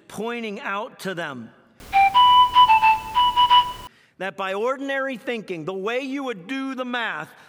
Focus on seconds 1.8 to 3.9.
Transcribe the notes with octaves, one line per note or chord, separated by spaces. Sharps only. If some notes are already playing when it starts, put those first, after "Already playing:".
G5
B5
B5
A5
A5
B5
B5
B5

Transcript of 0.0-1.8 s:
pointing out to them